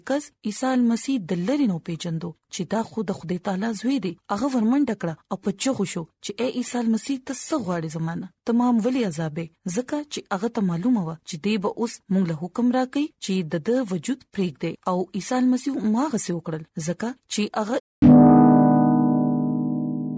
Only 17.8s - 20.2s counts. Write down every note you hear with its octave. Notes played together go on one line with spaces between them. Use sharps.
D#3 G#3 B3 D4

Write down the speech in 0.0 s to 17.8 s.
کس عیسی مسیح دلری نو پیجندو چې دا خو د خدای تعالی زوی دی هغه ورمنډ کړه او په چغو شو چې اے عیسی مسیح تاسو غواړي زمانہ تمام ولی عذابې زکه چې هغه ته معلومه و چې دی به اوس موږ له حکم راکې چې د د وجود پرېګ دی او عیسی مسیح ما غسه وکړل زکه چې هغه